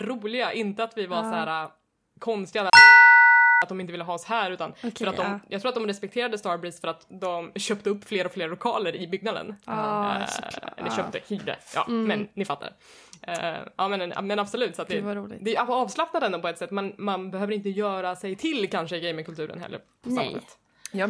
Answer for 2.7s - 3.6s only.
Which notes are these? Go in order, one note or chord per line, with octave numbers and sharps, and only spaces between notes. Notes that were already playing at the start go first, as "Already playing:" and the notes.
A#5 F#6 B6